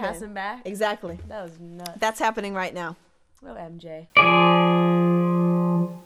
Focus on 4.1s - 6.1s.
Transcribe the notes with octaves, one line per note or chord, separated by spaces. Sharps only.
F3 G#4 D5